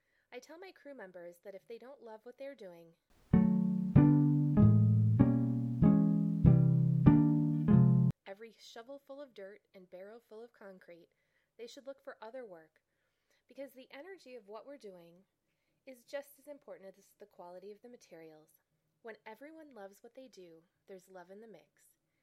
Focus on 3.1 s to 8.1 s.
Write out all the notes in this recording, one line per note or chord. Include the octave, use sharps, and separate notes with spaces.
D#3 F#3 A3
D3 G3 B3 D4
A2 E3 G#3
B2 G3 A#3 C#4
E3 G#3 C#4
C3 E3 G3
D#3 G3 A#3 D4
C3 F3 G#3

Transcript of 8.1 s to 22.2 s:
every shovel full of dirt and barrel full of concrete, they should look for other work because the energy of what we're doing is just as important as the quality of the materials. When everyone loves what they do, there's love in the mix.